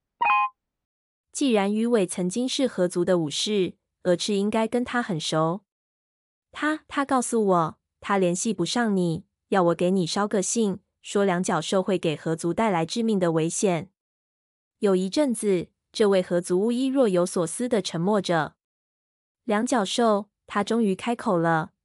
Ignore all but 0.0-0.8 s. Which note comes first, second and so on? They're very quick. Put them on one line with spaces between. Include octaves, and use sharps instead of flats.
A#5 G#5 C6